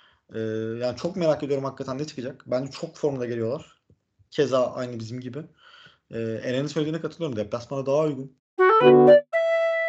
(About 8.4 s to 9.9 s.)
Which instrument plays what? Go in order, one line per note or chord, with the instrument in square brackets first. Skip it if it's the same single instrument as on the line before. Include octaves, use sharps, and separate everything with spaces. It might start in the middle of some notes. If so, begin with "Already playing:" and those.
[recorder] F#4
A4
[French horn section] D3 B3 F#4 [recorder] B4
[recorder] D5
E5